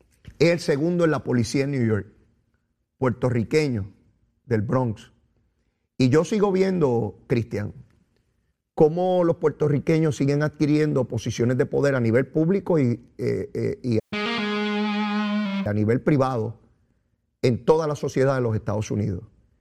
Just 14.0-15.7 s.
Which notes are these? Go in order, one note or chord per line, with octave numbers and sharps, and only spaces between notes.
G#3
A#3
G#3
G3